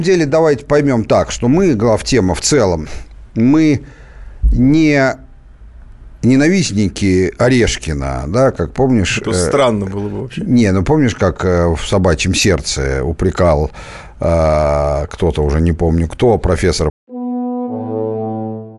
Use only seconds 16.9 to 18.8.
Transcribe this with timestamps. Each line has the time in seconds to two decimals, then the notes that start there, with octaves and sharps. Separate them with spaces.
17.11 B3
17.69 A2